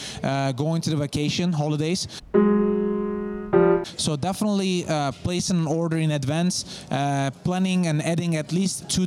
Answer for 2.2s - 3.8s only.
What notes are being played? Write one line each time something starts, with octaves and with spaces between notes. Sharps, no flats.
F#3 G#3
F3 G3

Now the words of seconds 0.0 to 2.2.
uh, going to the vacation holidays.